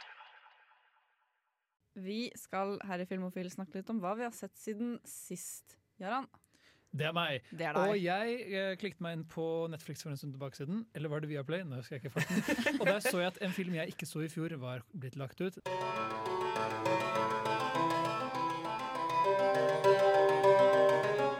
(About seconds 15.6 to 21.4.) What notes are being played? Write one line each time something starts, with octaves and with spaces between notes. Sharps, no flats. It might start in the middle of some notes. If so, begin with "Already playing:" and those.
F#3
A3
A2
A2
F#3
A3
A2
A2
F#3
A3
A2
A2
A3
C4
E3
E3
A3
C4
E3
E3
A3
C4
E3
E3
G3
C4
D#3
D#3
G3
C4
D#3
D#3
G3
C4
D#3
D#3
G#3
C#4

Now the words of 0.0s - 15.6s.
Vi skal her i Filmofil snakke litt om hva vi har sett siden sist. Jaran, Det er meg. det er Og jeg eh, klikket meg inn på Netflix for en stund tilbake siden. Eller var det Viaplay? Nå husker jeg ikke farten. Og der så jeg at en film jeg ikke så i fjor, var blitt lagt ut.